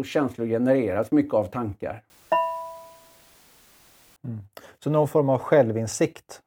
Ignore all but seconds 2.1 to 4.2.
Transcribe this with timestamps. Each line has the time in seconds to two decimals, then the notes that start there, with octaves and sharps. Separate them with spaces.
2.32 E5 B5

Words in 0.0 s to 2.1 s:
känslor genereras mycket av tankar.